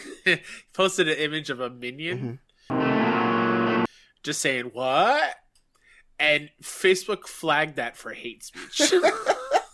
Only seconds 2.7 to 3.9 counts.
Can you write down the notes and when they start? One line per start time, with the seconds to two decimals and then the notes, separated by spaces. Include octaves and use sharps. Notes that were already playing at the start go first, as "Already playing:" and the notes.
Already playing: C3 D#3 F#3
2.80 A3
2.99 A#2 F#3
3.67 A3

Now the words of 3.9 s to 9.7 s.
just saying what and Facebook flagged that for hate speech.